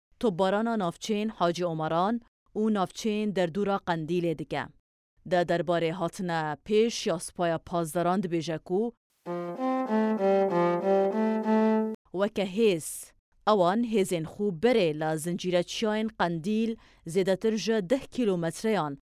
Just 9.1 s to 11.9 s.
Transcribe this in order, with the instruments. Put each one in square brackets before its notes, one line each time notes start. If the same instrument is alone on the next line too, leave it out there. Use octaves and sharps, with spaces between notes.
[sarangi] F3
C4
A3
G3
F3
G3
A3
A3